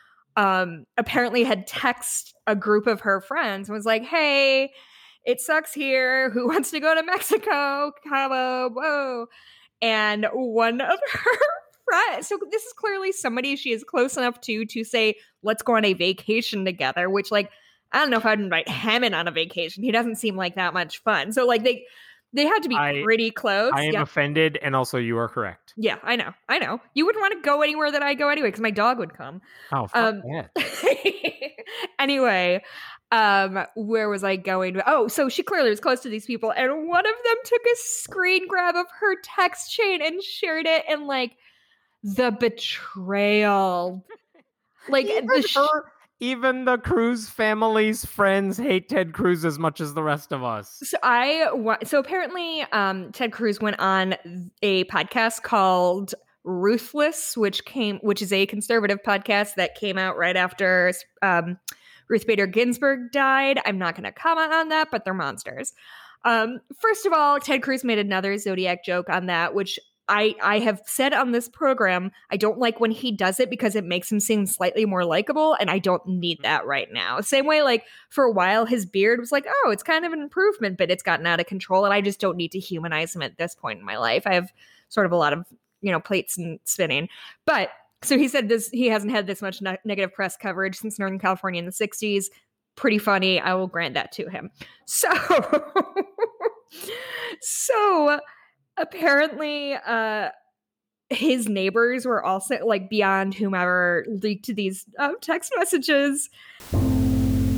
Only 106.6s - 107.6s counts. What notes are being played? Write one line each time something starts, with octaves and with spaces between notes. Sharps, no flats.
F#1 A2 C4